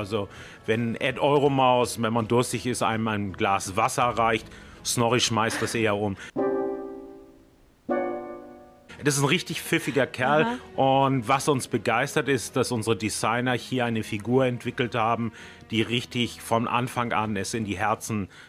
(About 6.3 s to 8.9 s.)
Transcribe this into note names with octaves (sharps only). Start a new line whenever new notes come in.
C4 C#4 E4 G4 D5
B3 D4 F4 C#5 D5 F#5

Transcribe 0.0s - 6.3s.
Also wenn Ed Euromaus, wenn man durstig ist, einem ein Glas Wasser reicht, Snorri schmeißt das eher um.